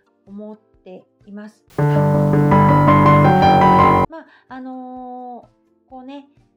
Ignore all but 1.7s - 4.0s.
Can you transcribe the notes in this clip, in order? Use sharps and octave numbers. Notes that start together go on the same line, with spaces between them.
D3
G2
G1
D3
G1 B5
G1 B5
G2 C6
D3 C6
F#3 G5
F#1 G5
F#3 B5
F#1 C6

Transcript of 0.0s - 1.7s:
思っています。